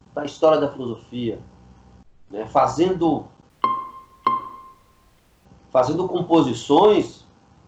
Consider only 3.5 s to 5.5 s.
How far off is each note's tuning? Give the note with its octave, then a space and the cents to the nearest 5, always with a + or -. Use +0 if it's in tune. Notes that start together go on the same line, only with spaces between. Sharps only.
C6 +15
C6 +15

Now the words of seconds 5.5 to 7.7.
fazendo composições